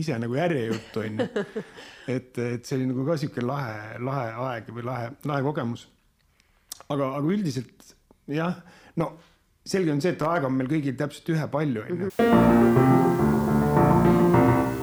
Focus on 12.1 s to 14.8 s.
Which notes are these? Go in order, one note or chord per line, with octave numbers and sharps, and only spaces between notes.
A#3
A#1
A#2
G4
C3
F3
G4
D2
D2
D2
D3
A#1
A#1
F3
F3
C2
C2